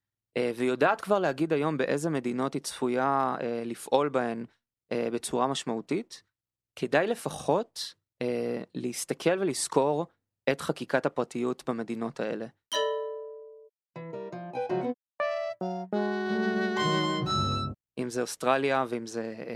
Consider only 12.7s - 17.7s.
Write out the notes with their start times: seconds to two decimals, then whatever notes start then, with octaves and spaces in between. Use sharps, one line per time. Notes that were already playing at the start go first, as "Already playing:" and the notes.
12.72 A4 D5 D#5 B5 G7
13.96 E3
14.13 G3 A#4
14.32 F3
14.53 B4 G5 G#5
14.69 C#3 F3 F#3 G#3 F4 F#4
14.81 B3 C4 F#5
15.20 D5 E5
15.61 F#3 F5
15.93 G#3 F#4
16.28 G3 A3
16.77 D#3 F#3 C6
17.27 G1 C#2 E6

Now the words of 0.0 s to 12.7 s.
אה, ויודעת כבר להגיד היום באיזה מדינות היא צפויה אה, לפעול בהן בצורה משמעותית, כדאי לפחות להסתכל ולזכור את חקיקת הפרטיות במדינות האלה.